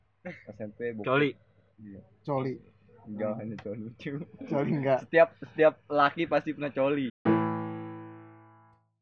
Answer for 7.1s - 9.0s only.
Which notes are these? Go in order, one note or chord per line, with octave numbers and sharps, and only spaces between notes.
A2 E3